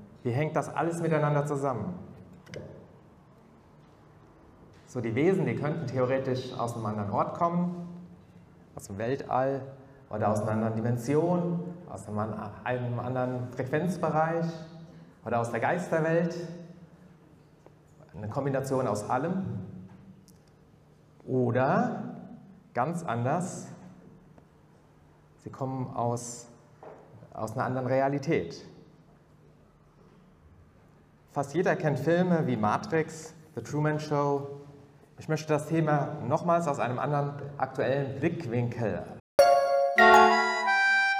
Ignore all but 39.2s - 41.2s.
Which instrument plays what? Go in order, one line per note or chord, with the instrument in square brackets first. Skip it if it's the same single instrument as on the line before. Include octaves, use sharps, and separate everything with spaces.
[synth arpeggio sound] C#5 F5
[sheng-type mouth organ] A3 F#4 F5 [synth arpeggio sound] A#6
[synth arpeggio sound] G#5
[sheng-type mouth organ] B5
G5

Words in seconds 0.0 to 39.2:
Wie hängt das alles miteinander zusammen? So, die Wesen, die könnten theoretisch aus einem anderen Ort kommen, aus dem Weltall oder aus einer anderen Dimension, aus einem anderen Frequenzbereich oder aus der Geisterwelt. Eine Kombination aus allem. Oder ganz anders, sie kommen aus, aus einer anderen Realität. Fast jeder kennt Filme wie Matrix, The Truman Show. Ich möchte das Thema nochmals aus einem anderen aktuellen Blickwinkel